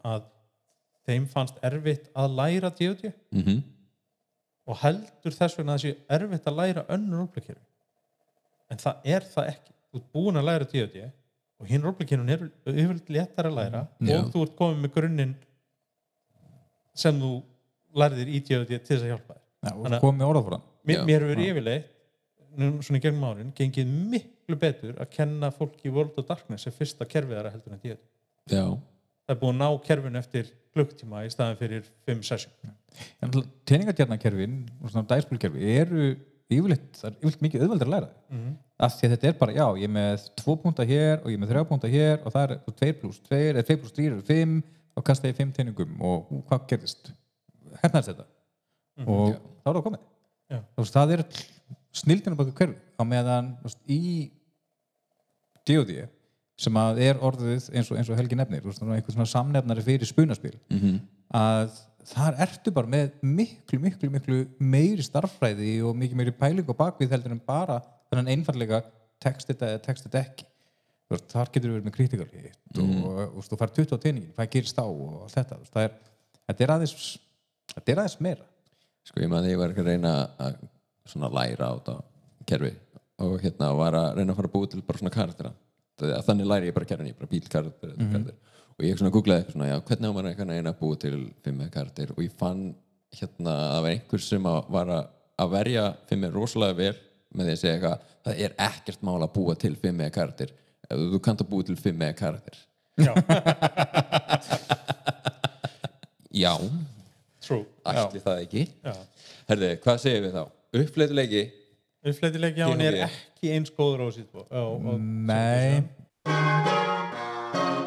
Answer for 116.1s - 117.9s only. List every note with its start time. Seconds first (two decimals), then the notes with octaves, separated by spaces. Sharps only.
116.26 D3 F#4 G#4
116.64 F3 G#4 A#4
117.12 A#2 A#3
117.53 C3 F3 D#5